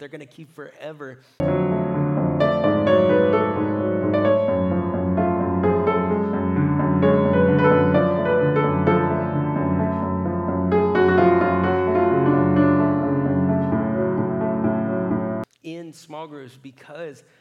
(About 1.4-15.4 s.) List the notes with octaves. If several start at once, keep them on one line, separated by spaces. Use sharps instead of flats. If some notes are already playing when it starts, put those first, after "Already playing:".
Already playing: F2 D3 A3 C#5
F#3
A3
D3
F2
A3 D5
G#2 D5
F#3 C#5
G#2 B4
A3 A4
G#2
F#3
G#2
D5
A3 C#5
F#2
F3
F#2
A3 F4
F#2
F3 G#4
F#2 A4
G#3
F#2
D3
F#2
G#3 C#5
F#2
B4
D3
B4
A4
F#2
F3 D5
A3
B4
D3
A4
F#2
F3 A4
A3
D3
F#2
A3
F#2
F3
F#2
A3 G#4
F#2 F#4
F#4
F3 F4
F#2 F4
F#3 F#4
A3
F4
C#3
D4
F#2
F#3 D4
A3
C#3
F#2
A3
A2
F#3
A2
A3
A2
F#3
A2